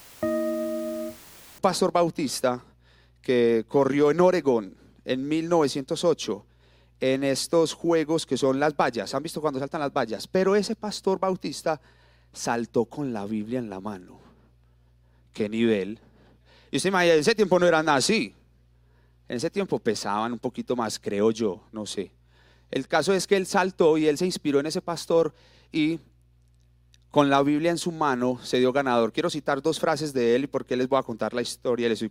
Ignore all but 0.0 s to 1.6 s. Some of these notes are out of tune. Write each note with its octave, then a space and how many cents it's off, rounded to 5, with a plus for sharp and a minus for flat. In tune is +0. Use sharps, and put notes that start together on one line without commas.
A#3 +0 E4 +0 D#5 +0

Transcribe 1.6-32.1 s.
pastor bautista que corrió en Oregón en 1908 en estos juegos que son las vallas. ¿Han visto cuando saltan las vallas? Pero ese pastor bautista saltó con la Biblia en la mano. ¿Qué nivel? Y usted imagina, ese tiempo no era nada así. En ese tiempo pesaban un poquito más, creo yo, no sé. El caso es que él saltó y él se inspiró en ese pastor y con la Biblia en su mano se dio ganador. Quiero citar dos frases de él y porque les voy a contar la historia, les estoy